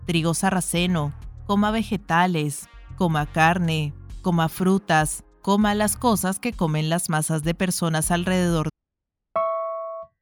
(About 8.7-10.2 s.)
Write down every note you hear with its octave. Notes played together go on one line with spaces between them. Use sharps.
E5 C#6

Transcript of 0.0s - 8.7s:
trigo sarraceno, coma vegetales, coma carne, coma frutas, coma las cosas que comen las masas de personas alrededor